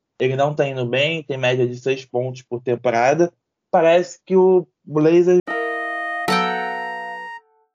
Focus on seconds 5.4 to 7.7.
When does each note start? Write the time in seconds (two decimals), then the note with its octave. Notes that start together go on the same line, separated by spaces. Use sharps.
5.47 E4 A#4 D#5 F5
6.28 F#3 B3 A4 F#5 G5 A#5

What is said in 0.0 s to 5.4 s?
ele não está indo bem, tem média de seis pontos por temporada. Parece que o Blazers